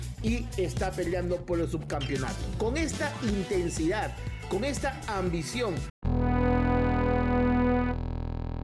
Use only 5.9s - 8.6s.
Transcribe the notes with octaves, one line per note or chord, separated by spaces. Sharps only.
E1 B3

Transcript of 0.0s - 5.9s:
y está peleando por el subcampeonato. Con esta intensidad con esta ambición,